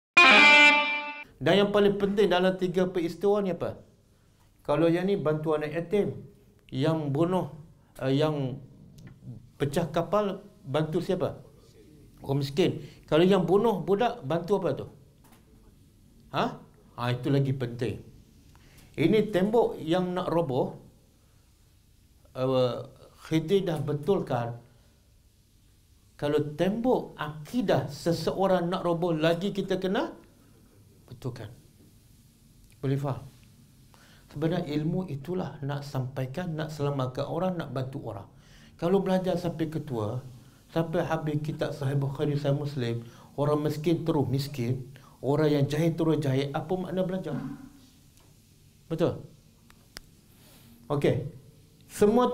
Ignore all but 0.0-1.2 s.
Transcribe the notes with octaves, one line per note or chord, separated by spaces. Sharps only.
F4
C4
G#3
D4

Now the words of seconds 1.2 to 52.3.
dan yang paling penting dalam tiga peristiwa ni apa? Kalau yang ni bantu anak yatim, yang bunuh uh, yang pecah kapal bantu siapa? Orang miskin. Kalau yang bunuh budak bantu apa tu? Ha? Ha itu lagi penting. Ini tembok yang nak roboh uh, Khidir dah betulkan kalau tembok akidah seseorang nak roboh lagi kita kena betulkan. Boleh faham? Sebenarnya ilmu itulah nak sampaikan, nak selamatkan orang, nak bantu orang. Kalau belajar sampai ketua, sampai habis kitab sahih Bukhari sahih Muslim, orang miskin terus miskin, orang yang jahil terus jahil, apa makna belajar? Betul? Okey. Semua